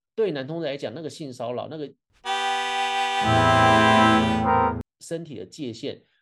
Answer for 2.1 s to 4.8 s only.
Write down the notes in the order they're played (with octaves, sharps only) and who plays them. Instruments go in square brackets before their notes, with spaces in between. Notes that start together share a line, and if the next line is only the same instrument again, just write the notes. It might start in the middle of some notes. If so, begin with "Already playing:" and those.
[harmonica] B3 G4 [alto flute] G5
[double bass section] E2 A2 [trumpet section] C4 E4
[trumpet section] B3 C4 A#4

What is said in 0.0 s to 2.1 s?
对男同志来讲，那个性骚扰那个